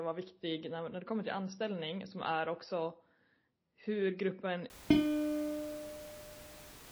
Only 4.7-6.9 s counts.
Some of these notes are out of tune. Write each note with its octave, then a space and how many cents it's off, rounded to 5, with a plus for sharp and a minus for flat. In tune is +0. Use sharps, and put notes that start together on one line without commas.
D4 +40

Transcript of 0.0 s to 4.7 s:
vara viktig när, när det kommer till anställning som är också hur gruppen